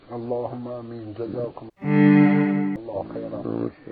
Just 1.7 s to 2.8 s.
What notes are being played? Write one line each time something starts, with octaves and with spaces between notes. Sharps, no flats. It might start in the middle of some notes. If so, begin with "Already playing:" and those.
D3 G3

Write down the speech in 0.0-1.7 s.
اللهم آمين. جزاكم